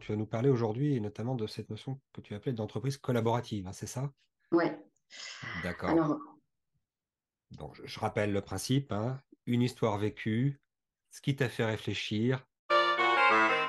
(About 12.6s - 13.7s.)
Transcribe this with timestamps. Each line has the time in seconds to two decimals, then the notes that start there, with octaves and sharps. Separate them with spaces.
12.70 F3 A#4 D5
12.97 A#2 F#4
13.17 C#4 A#4 C5
13.30 A2
13.49 D#3 C4